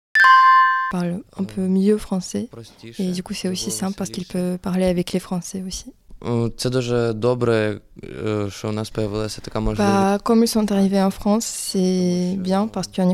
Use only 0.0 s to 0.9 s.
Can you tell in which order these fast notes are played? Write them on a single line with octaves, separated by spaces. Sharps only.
A6 G6 C6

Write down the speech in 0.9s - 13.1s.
parle un peu mieux français. Et du coup, c'est aussi simple parce qu'il peut parler avec les Français aussi. Е, Це дуже добре, е, що у нас появилася така можливість. Bah, comme ils sont arrivés en France, c'est bien parce qu'en